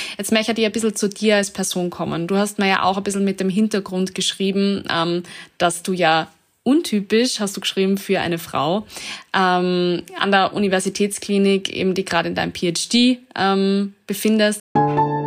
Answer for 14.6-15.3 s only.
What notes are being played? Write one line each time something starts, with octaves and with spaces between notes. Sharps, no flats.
D3 G#5
A5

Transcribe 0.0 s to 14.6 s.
Jetzt möchte ich ein bisschen zu dir als Person kommen. Du hast mir ja auch ein bisschen mit dem Hintergrund geschrieben, ähm, dass du ja untypisch, hast du geschrieben, für eine Frau. Ähm, an der Universitätsklinik, eben die gerade in deinem PhD ähm, befindest.